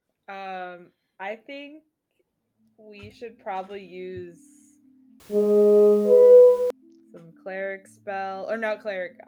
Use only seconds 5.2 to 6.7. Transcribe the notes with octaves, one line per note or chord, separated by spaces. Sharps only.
G#3
B4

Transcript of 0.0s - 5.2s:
Um, I think we should probably use